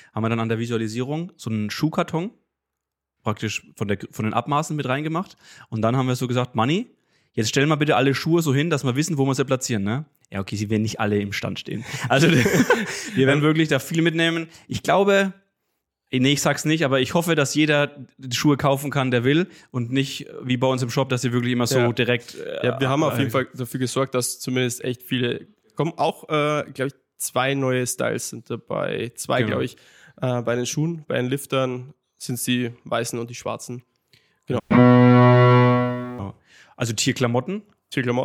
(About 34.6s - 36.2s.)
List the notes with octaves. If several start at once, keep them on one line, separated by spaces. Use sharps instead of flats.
B2